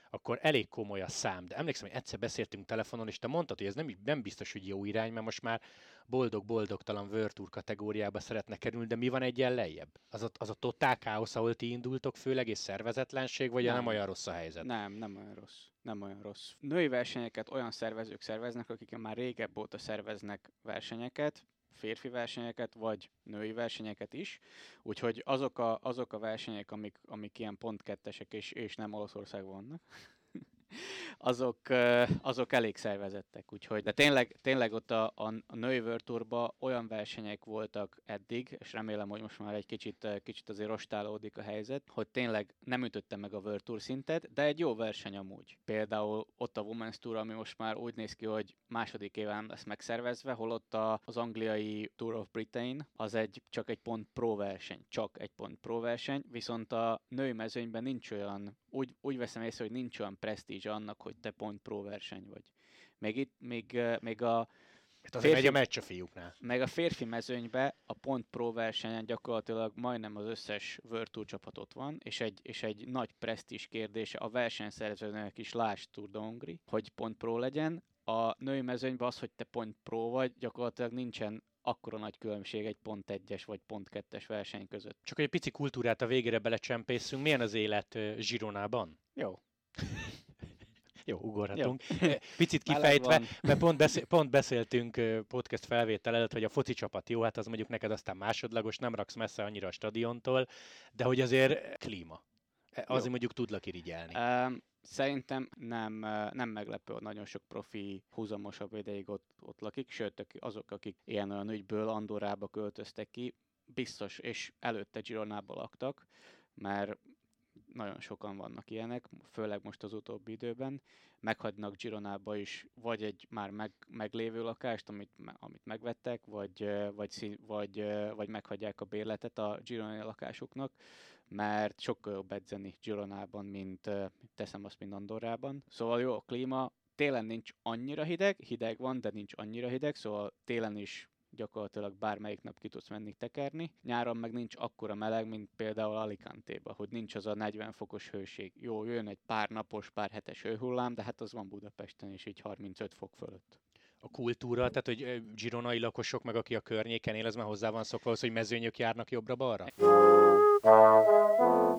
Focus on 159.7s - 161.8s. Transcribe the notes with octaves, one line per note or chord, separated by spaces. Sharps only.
G2 F3 G#4
A2 E5
G#3
F2 A3 B3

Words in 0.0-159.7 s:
akkor elég komoly a szám. De emlékszem, hogy egyszer beszéltünk telefonon, és te mondtad, hogy ez nem, nem biztos, hogy jó irány, mert most már boldog-boldogtalan Tour kategóriába szeretne kerülni, de mi van egyen lejjebb? Az a, az a totál káosz, ahol ti indultok főleg, és szervezetlenség, vagy nem. nem olyan rossz a helyzet? Nem, nem olyan rossz. Nem olyan rossz. Női versenyeket olyan szervezők szerveznek, akik már régebb óta szerveznek versenyeket, férfi versenyeket, vagy női versenyeket is. Úgyhogy azok a, azok a versenyek, amik, amik ilyen pontkettesek és, és nem Olaszországban vannak, azok, azok elég szervezettek. Úgyhogy, de tényleg, tényleg ott a, a, női World olyan versenyek voltak eddig, és remélem, hogy most már egy kicsit, kicsit azért rostálódik a helyzet, hogy tényleg nem ütötte meg a World szintet, de egy jó verseny amúgy. Például ott a Women's Tour, ami most már úgy néz ki, hogy második éven lesz megszervezve, holott a, az angliai Tour of Britain az egy, csak egy pont pro verseny, csak egy pont pro verseny, viszont a női mezőnyben nincs olyan úgy, úgy veszem észre, hogy nincs olyan presztízs annak, hogy te pont pro verseny vagy. Még itt, még, még a Hát azért férfi, megy a meccs a fiúknál. Meg a férfi mezőnybe a pont pro versenyen gyakorlatilag majdnem az összes World Tour csapatot van, és egy, és egy nagy presztízs kérdése a versenyszerzőnek is láss Tour de Hongri, hogy pont pro legyen. A női mezőnyben az, hogy te pont pro vagy, gyakorlatilag nincsen akkora nagy különbség egy pont egyes vagy pont kettes verseny között. Csak egy pici kultúrát a végére belecsempészünk. Milyen az élet Zsironában? Jó. Jó, ugorhatunk. Jó. Picit kifejtve, mert pont, beszél, pont beszéltünk podcast felvétel előtt, hogy a foci csapat jó, hát az mondjuk neked aztán másodlagos, nem raksz messze annyira a stadiontól, de hogy azért klíma. Azért jó. mondjuk tudlak irigyelni. Um, Szerintem nem, nem meglepő, hogy nagyon sok profi húzamosabb ideig ott, ott lakik, sőt azok, akik ilyen olyan ügyből Andorrába költöztek ki, biztos, és előtte Gironába laktak, mert nagyon sokan vannak ilyenek, főleg most az utóbbi időben, meghagynak Gironába is vagy egy már meg, meglévő lakást, amit, amit megvettek, vagy, vagy, vagy, vagy meghagyják a bérletet a Gironai lakásuknak, mert sokkal jobb edzeni Gironában, mint teszem azt, mint Andorrában. Szóval jó, a klíma, télen nincs annyira hideg, hideg van, de nincs annyira hideg, szóval télen is gyakorlatilag bármelyik nap ki tudsz menni tekerni. Nyáron meg nincs akkora meleg, mint például Alicante-ba, hogy nincs az a 40 fokos hőség. Jó, jön egy pár napos, pár hetes hőhullám, de hát az van Budapesten is így 35 fok fölött a kultúra, tehát hogy zsironai lakosok, meg aki a környéken él, az már hozzá van szokva, hogy mezőnyök járnak jobbra-balra?